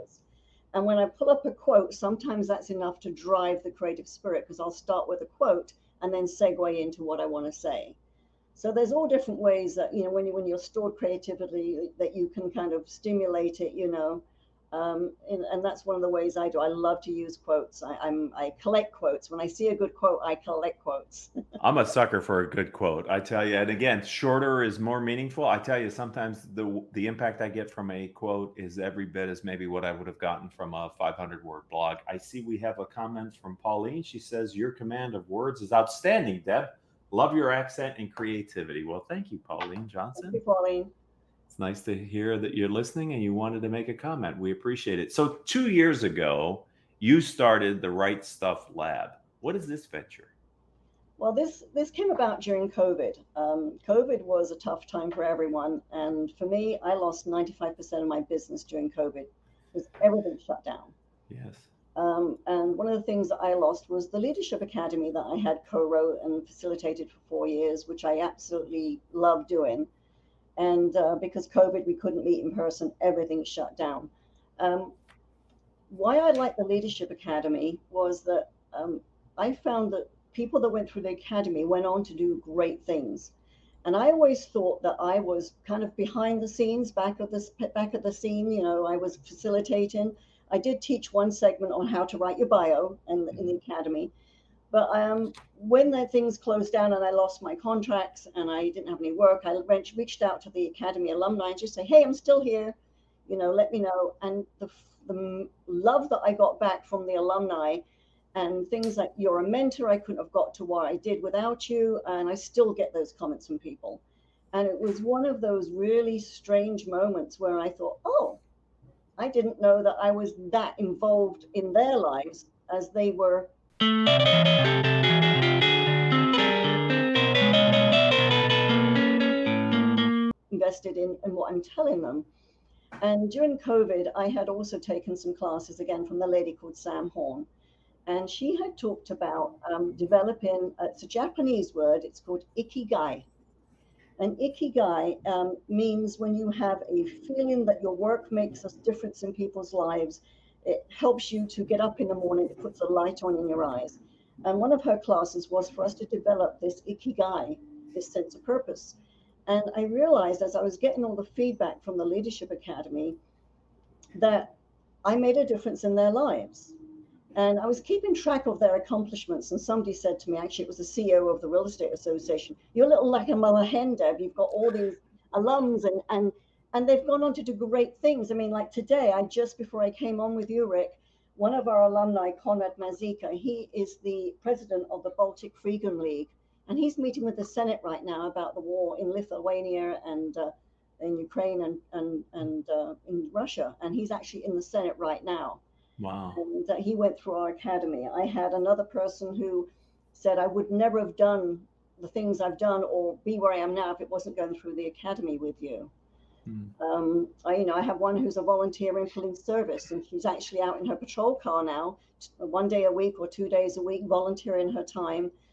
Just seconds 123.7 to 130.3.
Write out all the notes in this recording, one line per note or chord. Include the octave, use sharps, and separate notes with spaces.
A3
C3 D5 E5
D5
C#5 D#5
E3
C#5 D#5
C3
G4 A4
C3 G4 A4
F#4 G#4
E3
F#4 G#4
C3
F4 G4
D3 F#4 G#4
D3
C4
B4
G3 G#4 A#4
D3
C4
B2 A#4 C5
B4 C#5
G#3
C#5 D#5
B2
C#5 D#5
B2 D5 E5
A#4 C5
B2
A4 B4
B2
A4 B4
A#3
C#4
C#4
A2
A#3
A#3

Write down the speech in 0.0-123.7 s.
is and when I pull up a quote, sometimes that's enough to drive the creative spirit because I'll start with a quote and then segue into what I want to say. So there's all different ways that you know when you when you're stored creativity that you can kind of stimulate it, you know, um, and, and, that's one of the ways I do. I love to use quotes. I, am I collect quotes. When I see a good quote, I collect quotes. I'm a sucker for a good quote. I tell you, and again, shorter is more meaningful. I tell you, sometimes the the impact I get from a quote is every bit as maybe what I would have gotten from a 500 word blog. I see we have a comment from Pauline. She says your command of words is outstanding, Deb. Love your accent and creativity. Well, thank you, Pauline Johnson. Thank you, Pauline. It's nice to hear that you're listening and you wanted to make a comment. We appreciate it. So, two years ago, you started the Right Stuff Lab. What is this venture? Well, this this came about during COVID. Um, COVID was a tough time for everyone, and for me, I lost 95% of my business during COVID because everything shut down. Yes. Um, and one of the things that I lost was the Leadership Academy that I had co-wrote and facilitated for four years, which I absolutely love doing. And uh, because COVID, we couldn't meet in person, everything shut down. Um, why I like the Leadership Academy was that um, I found that people that went through the academy went on to do great things. And I always thought that I was kind of behind the scenes, back of the back of the scene. You know, I was facilitating. I did teach one segment on how to write your bio in, in the mm-hmm. academy, but um, when the things closed down and I lost my contracts and I didn't have any work, I reached out to the Academy alumni and just say, "Hey, I'm still here. You know, let me know." And the the love that I got back from the alumni and things like you're a mentor, I couldn't have got to what I did without you, and I still get those comments from people. And it was one of those really strange moments where I thought, "Oh, I didn't know that I was that involved in their lives as they were."